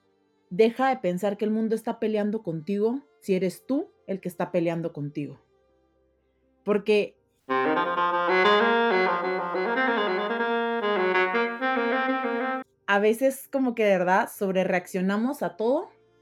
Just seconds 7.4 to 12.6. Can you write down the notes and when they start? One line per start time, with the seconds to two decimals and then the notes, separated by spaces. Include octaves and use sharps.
7.50 C3
7.66 D#3
7.76 F3
7.86 F3
7.97 F3
8.13 F3
8.29 F#3
8.45 G#3
8.60 A#3
8.92 F#3
9.08 F3
9.23 F#3
9.39 F3
9.55 F#3
9.66 A#3
9.76 C4
9.87 A#3
9.97 G#3
10.08 F#3
10.19 G#3
10.30 A#3
10.40 A#3
10.82 G#3
10.98 F#3
11.14 F#3
11.34 A#3
11.61 C4
11.76 A#3
11.92 C4
12.08 C4
12.24 A#3
12.41 C4